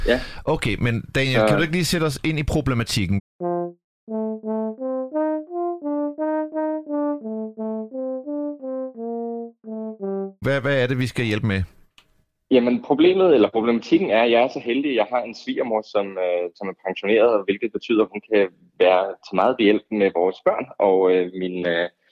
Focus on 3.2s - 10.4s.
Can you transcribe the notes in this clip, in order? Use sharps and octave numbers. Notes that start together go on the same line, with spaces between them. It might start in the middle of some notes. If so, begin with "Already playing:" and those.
F3
A3
A3
C4
D#4
F4
D4
D#4
D#4
D4
A3
A3
C4
D4
C4
A#3
A3
G3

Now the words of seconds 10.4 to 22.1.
Hvad, hvad er det, vi skal hjælpe med? Jamen problemet, eller problematikken er, at jeg er så heldig, at jeg har en svigermor, som, øh, som er pensioneret, hvilket betyder, at hun kan være til meget behjælp med vores børn og øh, min, øh,